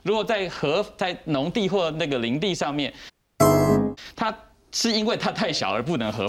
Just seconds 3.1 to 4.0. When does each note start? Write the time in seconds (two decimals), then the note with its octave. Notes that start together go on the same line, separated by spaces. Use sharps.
3.40 G1 G3 B3 D#4 G#4 E5 C6
3.67 G#3 C4 G#4